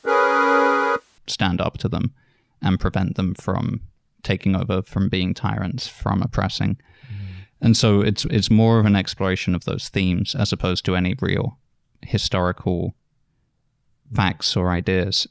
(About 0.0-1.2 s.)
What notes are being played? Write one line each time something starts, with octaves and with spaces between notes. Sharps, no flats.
C#4 G#4 A#4 B4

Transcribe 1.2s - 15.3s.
stand up to them and prevent them from taking over, from being tyrants, from oppressing. Mm. And so it's it's more of an exploration of those themes as opposed to any real historical facts or ideas.